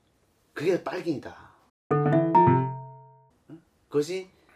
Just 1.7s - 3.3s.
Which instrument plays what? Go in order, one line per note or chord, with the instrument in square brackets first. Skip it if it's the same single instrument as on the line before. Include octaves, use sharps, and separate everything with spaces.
[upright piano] D3 [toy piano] A4
[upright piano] D3
[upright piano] E3 [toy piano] E5
[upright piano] F3 [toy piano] A#5
[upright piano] C3